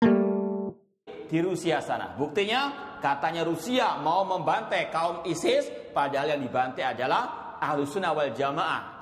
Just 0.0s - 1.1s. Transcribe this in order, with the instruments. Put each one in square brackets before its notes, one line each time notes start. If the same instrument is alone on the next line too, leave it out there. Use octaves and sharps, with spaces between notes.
[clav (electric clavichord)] G3 A3 A5 [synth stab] A#3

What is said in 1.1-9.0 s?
di Rusia sana. Buktinya katanya Rusia mau membantai kaum ISIS padahal yang dibantai adalah ahlu sunnah wal jamaah.